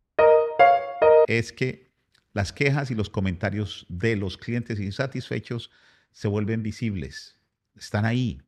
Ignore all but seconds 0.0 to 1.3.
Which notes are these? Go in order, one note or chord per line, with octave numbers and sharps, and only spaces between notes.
A#4 D#5
C#5 F5
A#4 D#5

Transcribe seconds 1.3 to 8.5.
es que las quejas y los comentarios de los clientes insatisfechos se vuelven visibles. Están ahí.